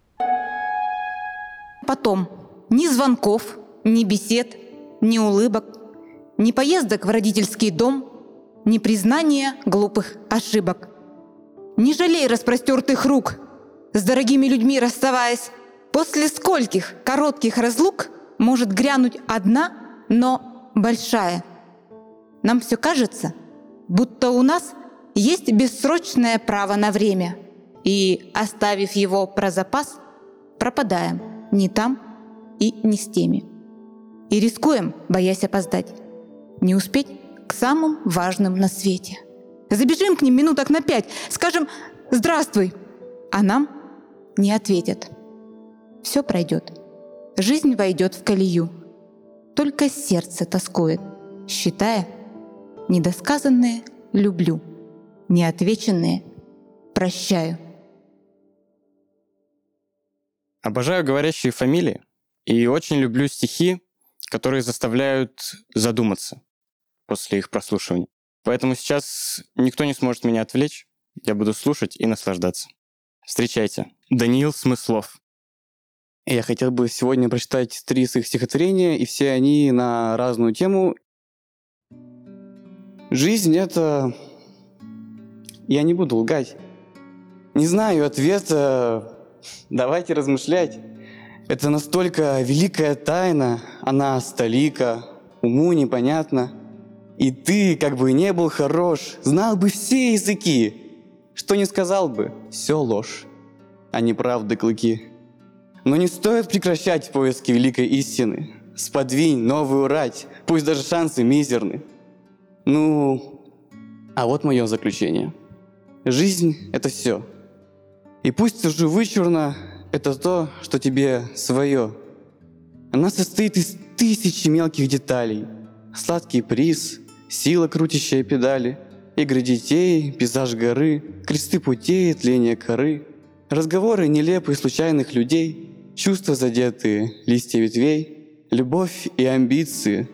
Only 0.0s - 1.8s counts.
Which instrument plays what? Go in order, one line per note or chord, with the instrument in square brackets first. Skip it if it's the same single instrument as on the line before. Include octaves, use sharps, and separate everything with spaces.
[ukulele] F#5 [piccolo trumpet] G#5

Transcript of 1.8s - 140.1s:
потом ни звонков, ни бесед, ни улыбок, ни поездок в родительский дом, ни признания глупых ошибок. Не жалей распростертых рук, с дорогими людьми расставаясь. После скольких коротких разлук может грянуть одна, но большая. Нам все кажется, будто у нас есть бессрочное право на время, и, оставив его про запас, пропадаем не там и не с теми. И рискуем, боясь опоздать, не успеть к самым важным на свете. Забежим к ним минуток на пять, скажем «Здравствуй», а нам не ответят. Все пройдет. Жизнь войдет в колею. Только сердце тоскует, считая недосказанное «люблю», неотвеченное «прощаю». Обожаю говорящие фамилии и очень люблю стихи, которые заставляют задуматься после их прослушивания. Поэтому сейчас никто не сможет меня отвлечь. Я буду слушать и наслаждаться. Встречайте. Даниил Смыслов. Я хотел бы сегодня прочитать три из их стихотворения, и все они на разную тему. Жизнь— это... Я не буду лгать. Не знаю ответа. Давайте размышлять. Это настолько великая тайна, она столика, уму непонятно. И ты, как бы не был хорош, знал бы все языки, что не сказал бы, все ложь, а не правды клыки. Но не стоит прекращать поиски великой истины. Сподвинь новую рать, пусть даже шансы мизерны. Ну, а вот мое заключение. Жизнь— это все. И пусть уже вычурно, это то, что тебе свое. Она состоит из тысячи мелких деталей. Сладкий приз, сила, крутящая педали— Игры детей, пейзаж горы, кресты путей, тление коры, разговоры нелепые случайных людей, чувства задетые, листья ветвей, любовь и амбиции,